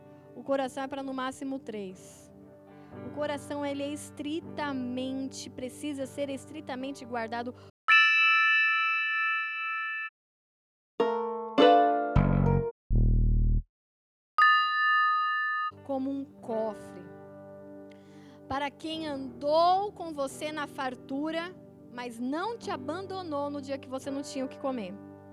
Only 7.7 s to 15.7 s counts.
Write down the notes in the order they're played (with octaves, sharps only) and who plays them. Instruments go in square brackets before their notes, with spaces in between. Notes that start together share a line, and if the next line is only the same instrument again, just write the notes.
[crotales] E6 A6 D7 E7
[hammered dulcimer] A3 C6 [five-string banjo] A#4
[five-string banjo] D4 A4 B4 [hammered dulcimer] F4
[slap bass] F#1
[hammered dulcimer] A#4
[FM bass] D#1
[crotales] D#6 A6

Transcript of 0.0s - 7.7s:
O coração é para no máximo três. O coração ele é estritamente, precisa ser estritamente guardado